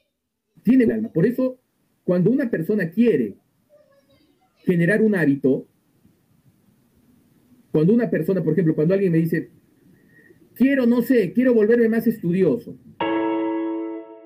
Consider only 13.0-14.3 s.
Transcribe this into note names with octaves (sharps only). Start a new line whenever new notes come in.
E4 A4 C#5 A#5